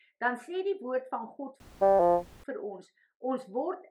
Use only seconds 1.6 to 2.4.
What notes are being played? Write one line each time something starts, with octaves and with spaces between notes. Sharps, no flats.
G3
F3